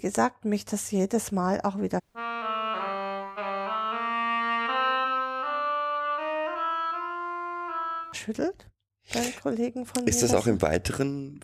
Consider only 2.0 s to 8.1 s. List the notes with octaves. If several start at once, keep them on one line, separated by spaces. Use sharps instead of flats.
A#3
A3
F#3
G3
G#3
G3
A3
A#3
C4
C4
D4
D#4
F4
E4
F4
E4